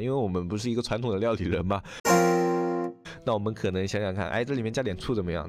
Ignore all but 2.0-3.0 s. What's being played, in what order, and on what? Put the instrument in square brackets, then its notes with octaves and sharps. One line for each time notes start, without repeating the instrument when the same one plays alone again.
[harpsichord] F3 C4 C#4 A#4